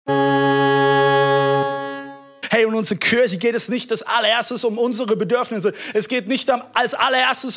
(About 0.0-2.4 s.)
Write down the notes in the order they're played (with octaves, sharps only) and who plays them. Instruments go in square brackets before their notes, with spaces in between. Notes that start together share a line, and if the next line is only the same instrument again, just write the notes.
[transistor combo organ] C#3 G#4 [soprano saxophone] C#4